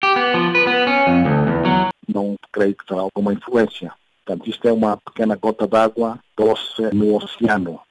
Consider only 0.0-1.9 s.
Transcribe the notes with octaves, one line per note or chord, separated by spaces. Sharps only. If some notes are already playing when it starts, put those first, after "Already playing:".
G4
B3
F3
B4
B3
C#4
F2
D2
E2
F#3